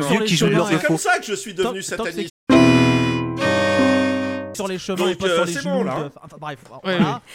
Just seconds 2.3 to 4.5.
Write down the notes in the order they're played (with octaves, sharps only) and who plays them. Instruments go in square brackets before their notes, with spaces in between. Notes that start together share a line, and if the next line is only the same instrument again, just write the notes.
[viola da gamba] E2 B2 B4 [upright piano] C4 E4
[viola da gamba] G2 D#4 C#5
[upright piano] C4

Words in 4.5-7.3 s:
sur les chemins Donc, et pas euh, sur les c'est bon, là, de- hein. Enfin, bref, Ouais, voilà.